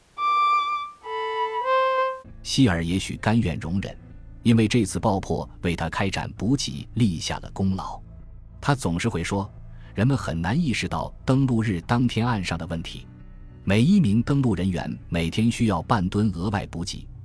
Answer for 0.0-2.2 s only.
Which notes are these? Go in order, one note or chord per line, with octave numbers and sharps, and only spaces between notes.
D6
A4 B5
C5